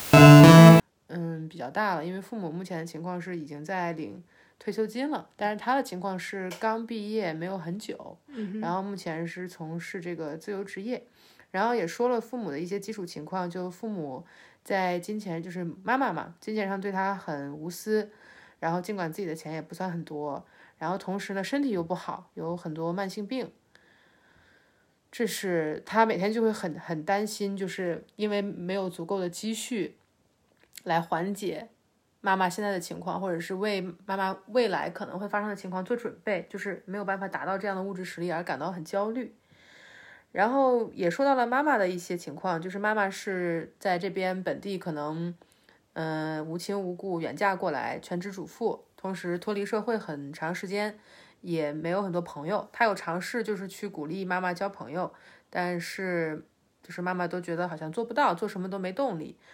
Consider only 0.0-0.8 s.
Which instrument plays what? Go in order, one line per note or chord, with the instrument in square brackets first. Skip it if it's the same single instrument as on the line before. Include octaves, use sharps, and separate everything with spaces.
[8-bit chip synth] D3 [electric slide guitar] E5
[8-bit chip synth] E3
[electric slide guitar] A3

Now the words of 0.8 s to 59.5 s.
嗯比较大了，因为父母目前的情况是已经在领。退休金了，但是他的情况是刚毕业没有很久，然后目前是从事这个自由职业，然后也说了父母的一些基础情况，就父母在金钱就是妈妈嘛，金钱上对他很无私，然后尽管自己的钱也不算很多，然后同时呢身体又不好，有很多慢性病，这是他每天就会很很担心，就是因为没有足够的积蓄来缓解。妈妈现在的情况，或者是为妈妈未来可能会发生的情况做准备，就是没有办法达到这样的物质实力而感到很焦虑。然后也说到了妈妈的一些情况，就是妈妈是在这边本地可能，嗯，无亲无故远嫁过来，全职主妇，同时脱离社会很长时间，也没有很多朋友。她有尝试就是去鼓励妈妈交朋友，但是就是妈妈都觉得好像做不到，做什么都没动力。